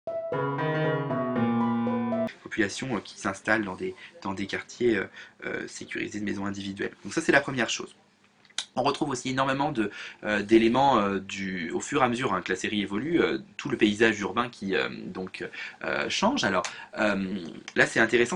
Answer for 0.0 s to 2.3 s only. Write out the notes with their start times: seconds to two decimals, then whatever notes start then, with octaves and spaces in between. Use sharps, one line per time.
0.07 E5
0.32 C#3 B4
0.58 D#3 B5
0.74 D#3
0.84 C#3 B4
1.10 B2 E5
1.36 A#2 B4
1.61 B5
1.87 B4
2.12 E5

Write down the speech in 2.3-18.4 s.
populations euh, qui s'installent dans des, quartiers sécurisés de maisons individuelles. Donc ça c'est la première chose. On retrouve aussi énormément d'éléments au fur et à mesure hein, que la série évolue, tout le paysage urbain qui donc change. Alors là, c'est intéressant.